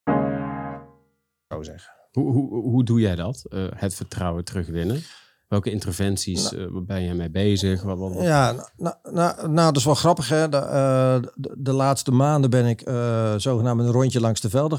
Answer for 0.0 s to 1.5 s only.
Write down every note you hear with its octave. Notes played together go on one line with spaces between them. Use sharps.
D#2 C#3 G#3 C#4